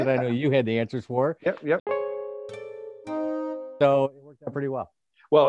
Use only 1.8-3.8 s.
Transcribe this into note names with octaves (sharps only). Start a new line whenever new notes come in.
G#4 C5 C#5
A4 D5
C4 D#4